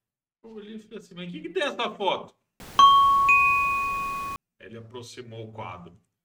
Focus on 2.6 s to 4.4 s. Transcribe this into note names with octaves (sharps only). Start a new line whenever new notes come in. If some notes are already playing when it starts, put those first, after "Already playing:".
C#6
D#7